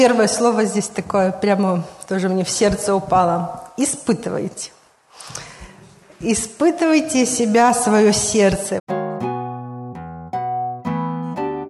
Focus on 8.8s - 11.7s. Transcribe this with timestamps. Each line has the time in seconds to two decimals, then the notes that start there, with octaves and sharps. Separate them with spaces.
8.88 D#3 G#3 F#4 C#5 F5
9.20 B2 B3 F#4 F#5 G#5
9.95 E2
10.33 B2 F#5
10.85 E3 A3 B3
11.36 D2 B3 D4 G4 D5 A5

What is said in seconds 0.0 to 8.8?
первое слово здесь такое прямо тоже мне в сердце упало. «Испытывайте». Испытывайте себя, свое сердце.